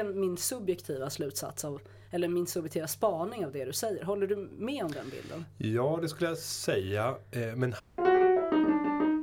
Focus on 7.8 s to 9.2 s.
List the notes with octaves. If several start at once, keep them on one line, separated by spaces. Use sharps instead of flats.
F4
F#4
G4
F#4
E4
D#4
D#4
D4
D4
D#4